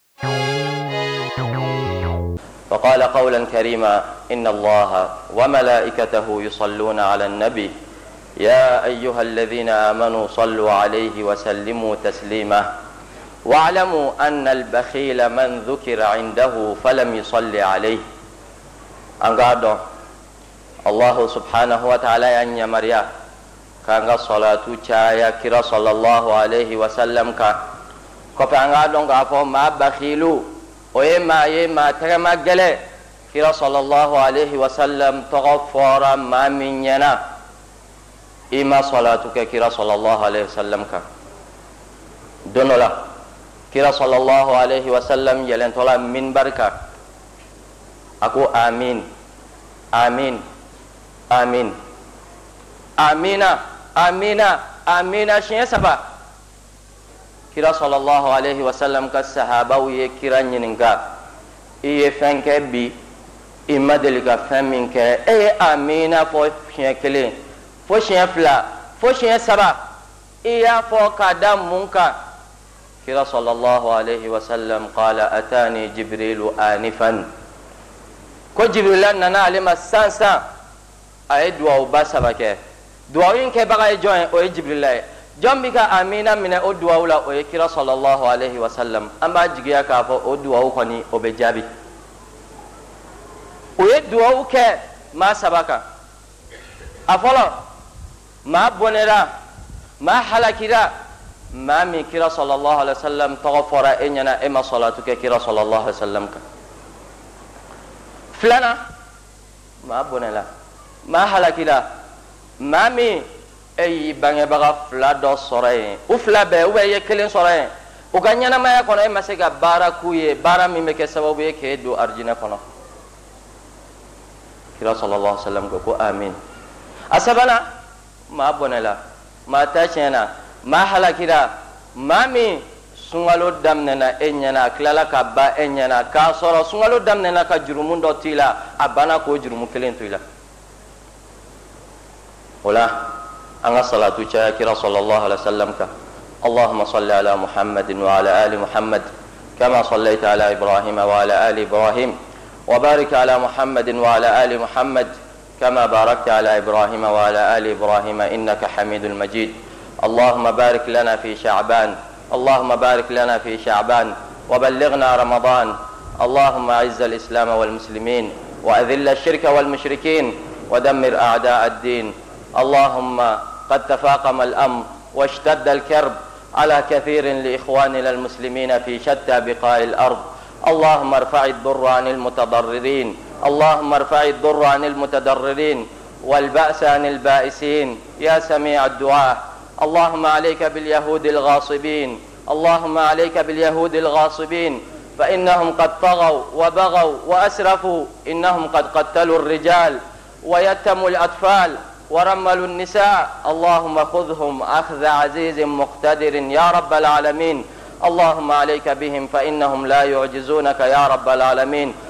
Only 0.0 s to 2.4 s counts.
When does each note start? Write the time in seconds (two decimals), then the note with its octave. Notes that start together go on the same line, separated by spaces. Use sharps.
0.22 C3 G#4 C#5 F5 G#5
0.48 C#3
0.55 D3
0.88 C#3 F4 G#4 B4 D#5 G#5
1.21 C3
1.37 C3
1.45 A#2
1.53 C3 E4 G#4 C#5
1.86 F#2
2.03 F2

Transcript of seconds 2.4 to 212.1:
فقال قولا كريما إن الله وملائكته يصلون على النبي. يا أيها الذين آمنوا صلوا عليه وسلموا تسليما. واعلموا أن البخيل من ذكر عنده فلم يصلي عليه. أنقادوا الله سبحانه وتعالى أن يمريا كان صلاة يا كرا صلى الله عليه وسلم كان كفي أنقادوا ما بخيلوا o ye maa ye maa tɛgɛma gɛlɛ kira sallallahu alaihi wasallam tɔgɔ fɔra min ɲɛna i ma salatu kɛ kira sallallahu alaihi wasallam kan don kira sallallahu alaihi wasallam yɛlɛntɔla minbari kan a ko amin amin amin amina amina amina siɲɛ saba kira sallallahu alaihi wasallam ka sahabaw ye kira ɲininka i ye fɛn kɛ bi i ma deli ka fɛn min kɛ e ye amina fɔ siɲɛ kelen fo siɲɛ fila fo siɲɛ saba i y'a fɔ k'a da mun kan kira sallallahu alaihi wasallam qala atani jibrilu anifan. Ko jibrila nana ale ma sansan a ye duwawuba saba kɛ دعوة إن كبغي جون أو جبريل الله جون بك آمين من أدعوا ولا أذكر صلى الله عليه وسلم أما جيا كافو أدعوا خني أبجابي أي دعوة ك ما سبقا أفلا ما بنرا ما حلكرا ما من كرا صلى الله عليه وسلم تغفر إننا إما صلاتك كرا صلى الله عليه وسلم ك فلانا ما بنلا ما حلكرا maa min e y'i bangebaga fila dɔ sɔrɔ yen u fila bɛɛ u bɛ i ye kelen sɔrɔ yen u ka ɲɛnamaya kɔnɔ e ma se ka baara k'u ye baara min bɛ kɛ sababu ye k'e don arijinɛ kɔnɔ kira sɔlɔlɔhu salam ko ko amin a sabanan maa bɔnɛla maa ta tiɲɛna maa halakira maa min sunkalo daminɛna e ɲɛna a tilala ka ban e ɲɛna k'a sɔrɔ sunkalo daminɛna ka jurumu dɔ to i la a banna k'o jurumu kelen to i la o la أنا صلاة شاكرة صلى الله عليه وسلم اللهم صل على محمد وعلى آل محمد كما صليت على إبراهيم وعلى آل إبراهيم وبارك على محمد وعلى آل محمد كما باركت على إبراهيم وعلى آل إبراهيم إنك حميد مجيد اللهم بارك لنا في شعبان اللهم بارك لنا في شعبان وبلغنا رمضان اللهم أعز الإسلام والمسلمين وأذل الشرك والمشركين ودمر أعداء الدين اللهم قد تفاقم الأمر واشتد الكرب على كثير لإخواننا المسلمين في شتى بقاع الأرض. اللهم ارفع الضر عن المتضررين. اللهم ارفع الضر عن المتضررين والبأس عن البائسين. يا سميع الدعاء. اللهم عليك باليهود الغاصبين. اللهم عليك باليهود الغاصبين. فإنهم قد طغوا وبغوا وأسرفوا. إنهم قد قتلوا الرجال ويتموا الأطفال ورملوا النساء. اللهم خذهم أخذ عزيز مقتدر يا رب العالمين. اللهم عليك بهم فإنهم لا يعجزونك يا رب العالمين.